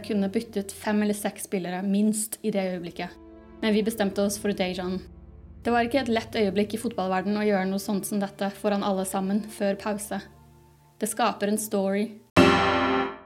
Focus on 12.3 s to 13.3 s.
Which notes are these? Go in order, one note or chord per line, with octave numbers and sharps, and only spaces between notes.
A1 F2 F3 G3 E7